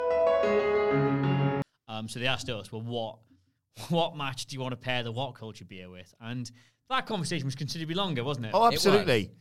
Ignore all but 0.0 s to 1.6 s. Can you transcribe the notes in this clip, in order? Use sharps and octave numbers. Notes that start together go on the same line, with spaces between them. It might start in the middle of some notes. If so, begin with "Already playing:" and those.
Already playing: B4 E5
E5
C#5
G#3
G#4
G#4
C#3
C#3
F#3
C#3